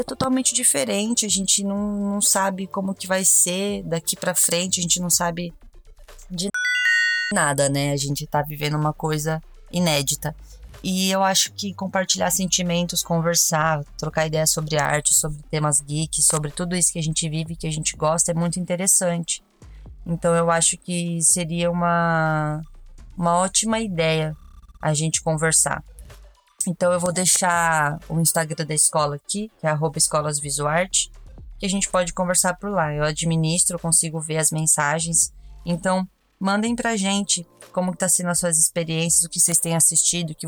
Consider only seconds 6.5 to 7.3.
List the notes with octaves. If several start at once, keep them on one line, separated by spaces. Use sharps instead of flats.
F#6
B6
F7
A#6